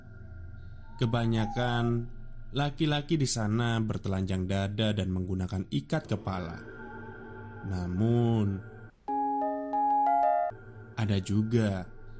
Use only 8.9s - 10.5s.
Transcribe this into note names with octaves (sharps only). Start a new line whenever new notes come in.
C#4 G#4 G#5
D#5
G#5
G#5
F5
D#5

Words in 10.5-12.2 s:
ada juga